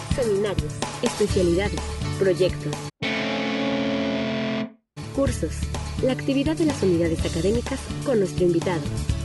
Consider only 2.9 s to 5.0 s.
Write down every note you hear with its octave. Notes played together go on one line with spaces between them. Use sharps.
A3 C4 C#4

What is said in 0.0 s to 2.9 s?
seminarios, especialidades, proyectos,